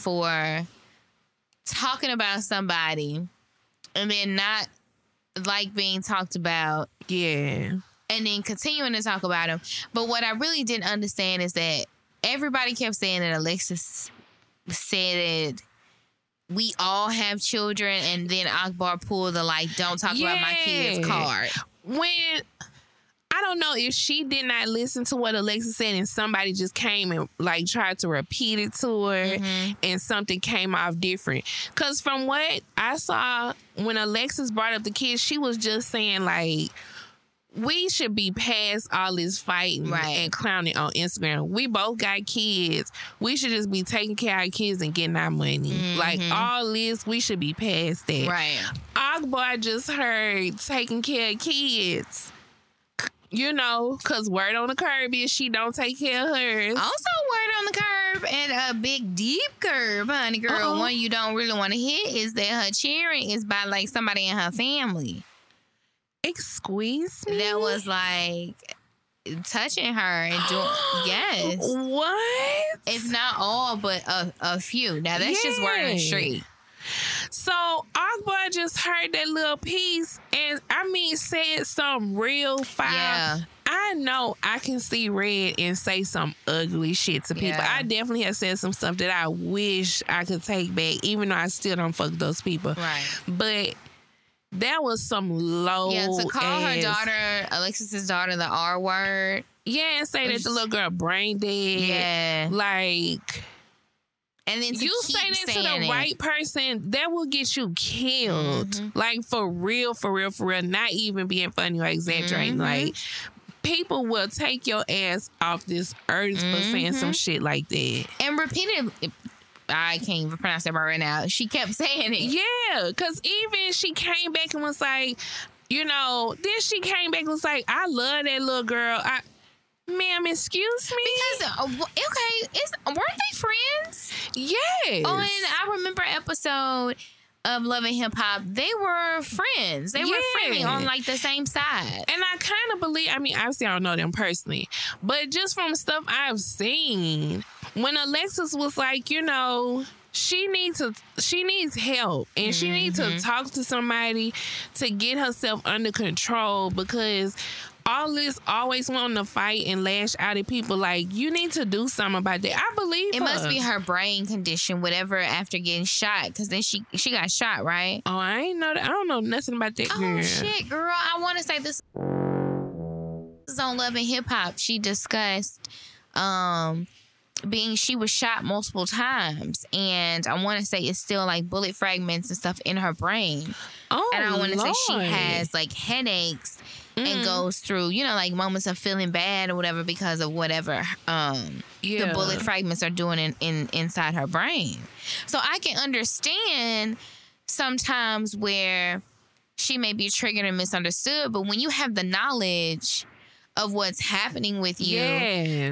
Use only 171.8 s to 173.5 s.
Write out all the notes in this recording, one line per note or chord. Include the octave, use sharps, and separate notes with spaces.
F#1
E2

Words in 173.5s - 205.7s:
is on Love and Hip Hop. She discussed um being she was shot multiple times, and I want to say it's still like bullet fragments and stuff in her brain. Oh, and I want to say she has like headaches Mm. and goes through you know like moments of feeling bad or whatever because of whatever um Yeah. the bullet fragments are doing in, in inside her brain. So I can understand sometimes where she may be triggered and misunderstood, but when you have the knowledge of what's happening with you, Yeah.